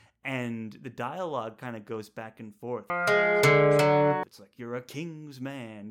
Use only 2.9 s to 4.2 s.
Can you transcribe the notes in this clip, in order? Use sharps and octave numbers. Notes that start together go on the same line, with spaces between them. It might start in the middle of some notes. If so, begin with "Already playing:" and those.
Already playing: F3
G#3
D3
F#3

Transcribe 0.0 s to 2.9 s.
And the dialogue kind of goes back and forth.